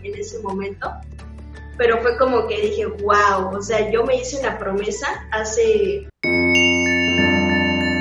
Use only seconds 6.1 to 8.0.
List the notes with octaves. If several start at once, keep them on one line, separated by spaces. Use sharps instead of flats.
F2 C#7
F7
A6
F2
G2 A6
A6
A6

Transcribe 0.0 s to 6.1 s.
en ese momento. Pero fue como que dije, wow, o sea, yo me hice una promesa hace